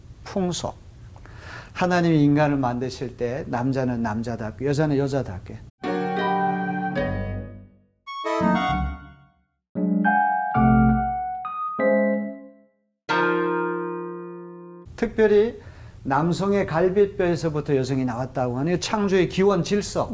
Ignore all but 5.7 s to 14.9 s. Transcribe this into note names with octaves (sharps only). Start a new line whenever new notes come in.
D3 F#3 D4 F#4 A#4 C#5 F#5 G5
G4 D#5 B5
G1 B3 C#5 D#5
C#6
E4 A4 D#5
F#3 A#3 C4 D#4
C#4 F5 F#5 C#6
C#2 F#3 D4
F#3 G#3 D4
F5 F#5 G#5 G6
A#1 C3 A3 F#5 D6 F6
F#5
D#6
G#3 C#4 C5 E5 B6
F3 D#4 F4 A#4 A5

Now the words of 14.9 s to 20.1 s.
특별히 남성의 갈비뼈에서부터 여성이 나왔다고 하는 창조의 기원 질서.